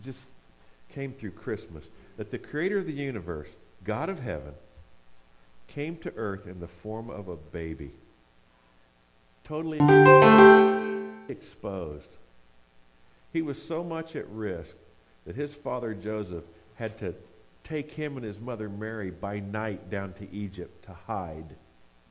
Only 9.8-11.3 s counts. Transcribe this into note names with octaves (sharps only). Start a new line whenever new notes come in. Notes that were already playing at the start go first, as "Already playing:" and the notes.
Already playing: D3
G4
C5
A3
G4